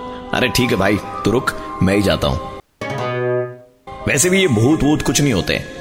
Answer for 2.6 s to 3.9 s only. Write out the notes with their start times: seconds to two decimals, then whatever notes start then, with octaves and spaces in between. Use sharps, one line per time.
2.81 C#4
2.90 C#3
2.98 B2